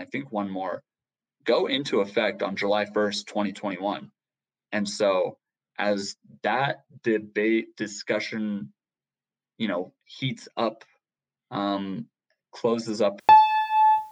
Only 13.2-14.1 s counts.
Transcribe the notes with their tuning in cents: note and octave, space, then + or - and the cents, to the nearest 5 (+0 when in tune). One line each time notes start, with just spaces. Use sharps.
A5 -30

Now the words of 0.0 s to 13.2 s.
think one more go into effect on July 1st, 2021. And so, as that debate discussion, you know, heats up, um, closes up